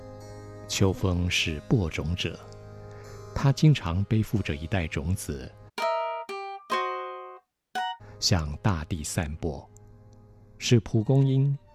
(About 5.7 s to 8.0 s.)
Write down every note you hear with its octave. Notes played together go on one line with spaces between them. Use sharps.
A#4 D#5 E5
G4
F#4 C5 D#5
F#5 A#5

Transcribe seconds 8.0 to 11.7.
向大地散播。是蒲公英，